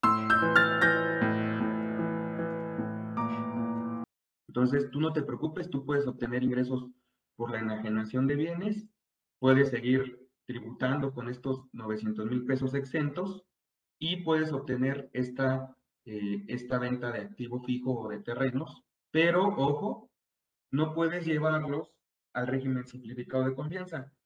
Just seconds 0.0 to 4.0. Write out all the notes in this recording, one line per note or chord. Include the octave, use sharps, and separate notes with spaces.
A2 C6 E6
E6 G6
E3
F6 A6
E3 G6 A#6
A2
A2
E3
E3
A2
A#2 A#5 D6
A#2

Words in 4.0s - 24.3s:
Entonces, tú no te preocupes, tú puedes obtener ingresos por la enajenación de bienes, puedes seguir tributando con estos 900 mil pesos exentos y puedes obtener esta, eh, esta venta de activo fijo o de terrenos, pero ojo, no puedes llevarlos al régimen simplificado de confianza.